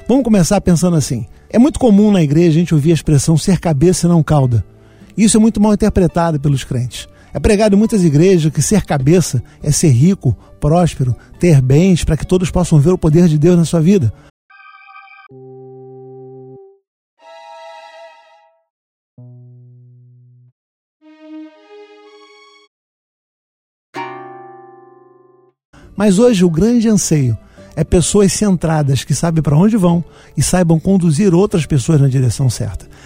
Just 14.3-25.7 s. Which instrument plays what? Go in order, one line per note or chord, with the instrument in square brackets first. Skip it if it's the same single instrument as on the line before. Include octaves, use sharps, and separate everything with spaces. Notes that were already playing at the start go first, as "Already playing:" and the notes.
[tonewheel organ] G5 D6 D#6
[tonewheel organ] C3 [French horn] G4
[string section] E5 G#5 A#5
[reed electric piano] B2
[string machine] D#4
G#4
C#6
[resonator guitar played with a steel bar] C3 D4 F4 F#4 G5 A#5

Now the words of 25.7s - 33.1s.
Mas hoje o grande anseio é pessoas centradas que sabem para onde vão e saibam conduzir outras pessoas na direção certa.